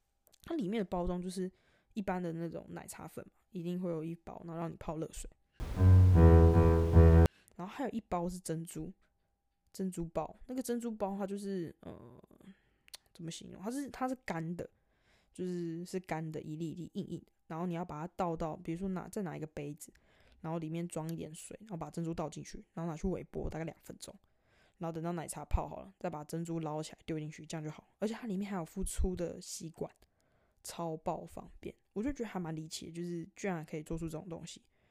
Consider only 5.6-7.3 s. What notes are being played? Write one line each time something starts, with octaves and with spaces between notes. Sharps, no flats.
F#2
E2
E2
E2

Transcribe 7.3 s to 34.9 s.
然后还有一包是珍珠珍珠包。那个珍珠包它就是呃，怎么形容？它是它是干的，就是是干的，一粒一粒硬硬的。然后你要把它倒到，比如说拿再拿一个杯子，然后里面装一点水，然后把珍珠倒进去，然后拿去微波大概两分钟，然后等到奶茶泡好了，再把珍珠捞起来丢进去，这样就好。而且它里面还有附粗的吸管。超爆方便，我就觉得还蛮离奇的，就是居然可以做出这种东西。